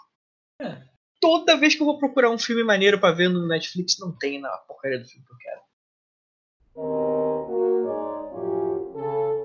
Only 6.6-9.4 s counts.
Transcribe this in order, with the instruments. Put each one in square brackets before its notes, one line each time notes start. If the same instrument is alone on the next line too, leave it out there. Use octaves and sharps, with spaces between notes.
[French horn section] D#2 B2 C4 C#4 A#4 D#5
A#3 F#4
G#2 G#3 D#4 G#4 C#5 D5
F#2 A2 F3 C#4 F4 G4
C#3 A4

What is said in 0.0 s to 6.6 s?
É. Toda vez que eu vou procurar um filme maneiro pra ver no Netflix, não tem na porcaria do filme que eu quero.